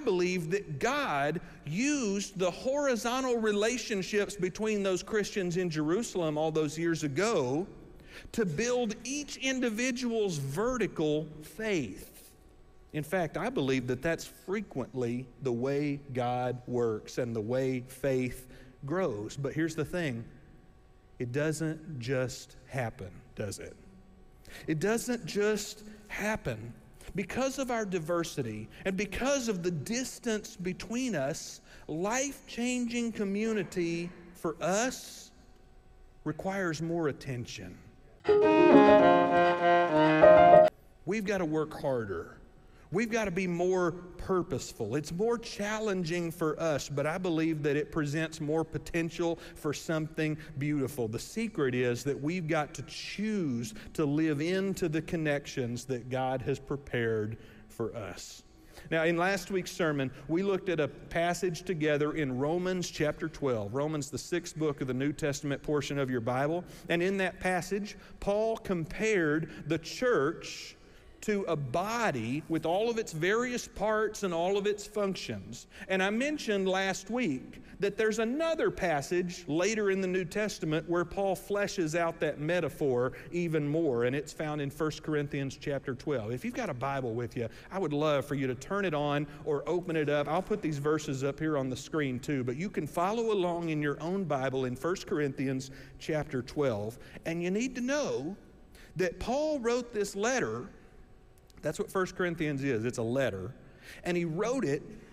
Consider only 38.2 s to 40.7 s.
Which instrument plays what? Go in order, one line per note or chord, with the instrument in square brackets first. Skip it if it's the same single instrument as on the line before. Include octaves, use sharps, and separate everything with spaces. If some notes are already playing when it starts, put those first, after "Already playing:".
[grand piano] G#4
[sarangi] D#4 [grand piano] G#4
[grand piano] F4
[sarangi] G#3 [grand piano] C#4
[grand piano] D#5
[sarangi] F3 [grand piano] F5
[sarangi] F3
F3
D#3
[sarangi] F3 [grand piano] D#5
[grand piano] F5
D#5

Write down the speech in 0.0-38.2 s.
believe that God used the horizontal relationships between those Christians in Jerusalem all those years ago to build each individual's vertical faith. In fact, I believe that that's frequently the way God works and the way faith grows. But here's the thing it doesn't just happen, does it? It doesn't just happen. Because of our diversity and because of the distance between us, life changing community for us requires more attention.